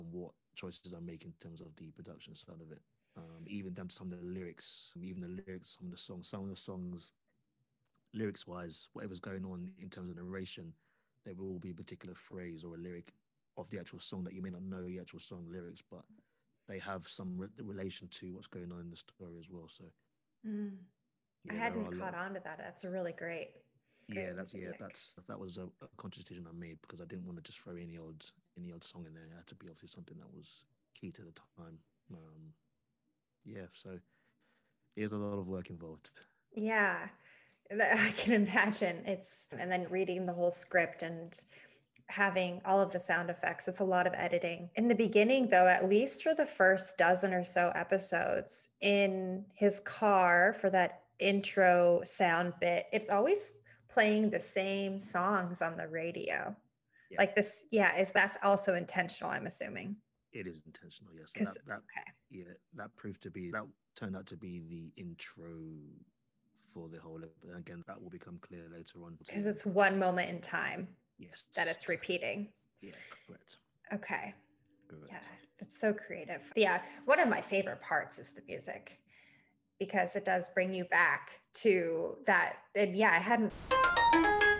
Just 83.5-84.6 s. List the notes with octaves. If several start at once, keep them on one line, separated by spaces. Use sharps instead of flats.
C5
F5
A#5
E4
G#4
G#4